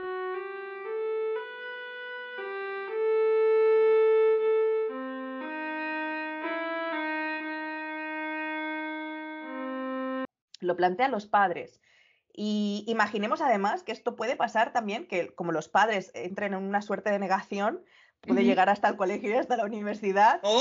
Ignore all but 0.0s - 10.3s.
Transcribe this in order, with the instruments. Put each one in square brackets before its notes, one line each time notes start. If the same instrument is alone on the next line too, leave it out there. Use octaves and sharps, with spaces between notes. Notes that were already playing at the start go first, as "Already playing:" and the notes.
Already playing: [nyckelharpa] F#4
G4
A4
B4
G4
A4
A4
C4
D#4
E4
D#4
D#4
C4